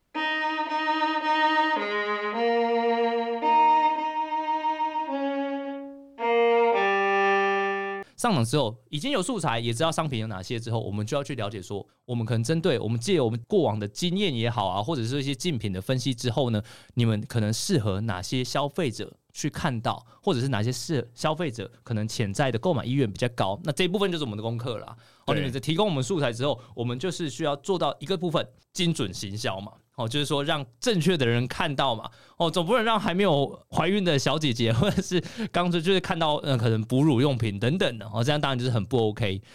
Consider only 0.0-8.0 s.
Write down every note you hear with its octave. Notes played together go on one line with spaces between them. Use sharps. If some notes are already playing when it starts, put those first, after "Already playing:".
D#4
D#4
D#4
G#3
A#3
D#4
D#4
C#4
A#3
G3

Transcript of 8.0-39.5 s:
上档之后已经有素材，也知道商品有哪些之后，我们就要去了解说，我们可能针对我们借我们过往的经验也好啊，或者是一些竞品的分析之后呢，你们可能适合哪些消费者去看到，或者是哪些是消费者可能潜在的购买意愿比较高，那这一部分就是我们的功课了。哦，你们在提供我们素材之后，我们就是需要做到一个部分精准行销嘛。哦，就是说让正确的人看到嘛。哦，总不能让还没有怀孕的小姐姐，或者是刚才就是看到呃可能哺乳用品等等的哦，这样当然就是很不 OK